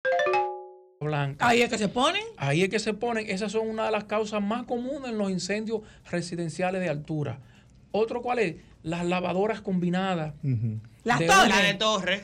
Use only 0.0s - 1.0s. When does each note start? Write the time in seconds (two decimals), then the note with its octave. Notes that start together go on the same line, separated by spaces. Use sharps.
0.05 C5
0.12 F5
0.19 D5
0.26 F#4
0.33 G#5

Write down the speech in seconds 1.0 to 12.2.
blanca. Ahí es que se ponen. Ahí es que se ponen, esas son una de las causas más comunes en los incendios residenciales de altura. Otro cuál es? Las lavadoras combinadas. Las De torres. La de.